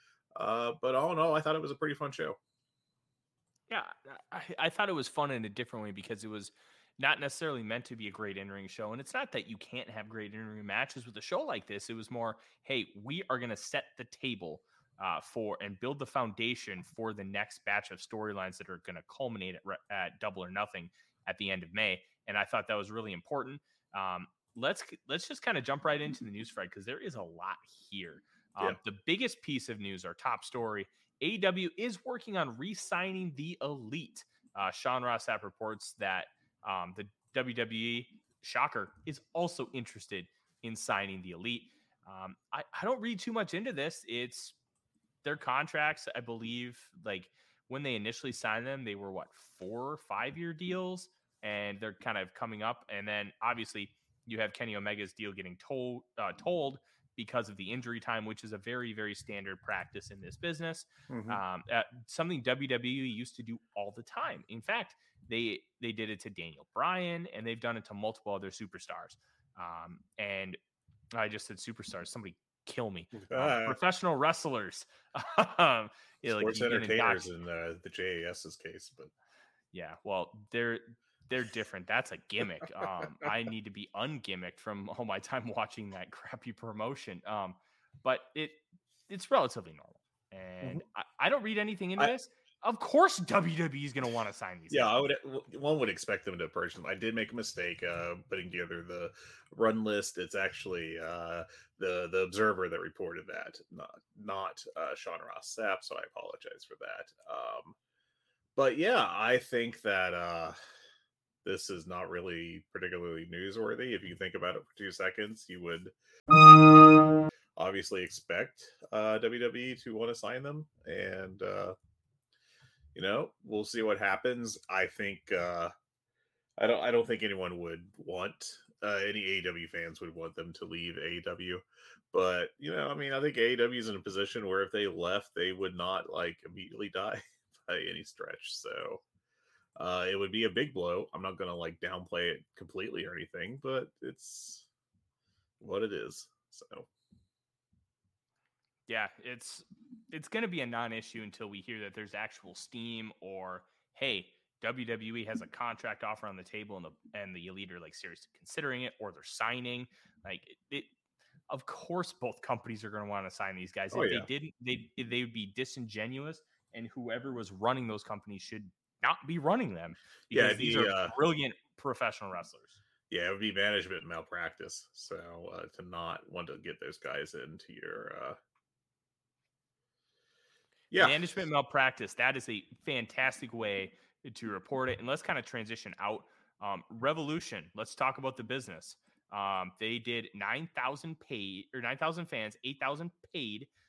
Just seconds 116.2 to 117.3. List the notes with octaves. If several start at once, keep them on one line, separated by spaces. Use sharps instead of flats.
D#3 D#6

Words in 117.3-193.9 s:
obviously expect uh, WWE to want to sign them, and uh, you know we'll see what happens. I think uh, I don't I don't think anyone would want uh, any AEW fans would want them to leave AEW, but you know I mean I think AEW is in a position where if they left, they would not like immediately die by any stretch. So uh, it would be a big blow. I'm not to like downplay it completely or anything, but it's what it is. So, yeah, it's it's to be a non-issue until we hear that there's actual steam or hey, WWE has a contract offer on the table and the and the elite are like seriously considering it or they're signing. Like it, it of course, both companies are going to want to sign these guys. Oh, if yeah. they didn't, they they would be disingenuous, and whoever was running those companies should not be running them yeah, these are uh, brilliant professional wrestlers. Yeah, it would be management malpractice. So uh, to not want to get those guys into your uh, yeah management malpractice. That is a fantastic way to report it. And let's kind of transition out. Um, Revolution. Let's talk about the business. Um, they did 9,000 paid or 9,000 fans, 8,000 paid.